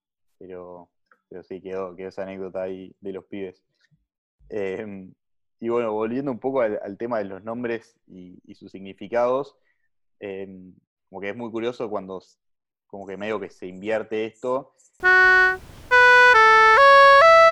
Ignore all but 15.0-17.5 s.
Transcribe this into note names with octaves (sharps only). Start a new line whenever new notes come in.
F#4
B4
A4
C#5
E5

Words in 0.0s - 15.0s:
Pero, pero sí, quedó, quedó esa anécdota ahí de los pibes. Em, y bueno, volviendo un poco al, tema de los nombres y, sus significados, em, como que es muy curioso cuando como que medio que se invierte esto